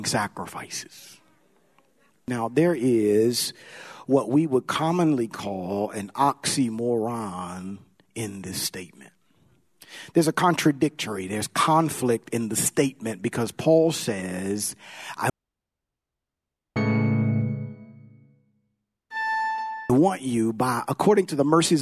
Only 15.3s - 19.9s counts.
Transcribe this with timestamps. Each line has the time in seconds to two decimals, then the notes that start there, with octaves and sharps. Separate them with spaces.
16.76 A2 C#3 G#3 A3 B4 C#7
19.11 A5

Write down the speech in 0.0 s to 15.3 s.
sacrifices. Now, there is what we would commonly call an oxymoron in this statement. There's a contradictory, there's conflict in the statement because Paul says, I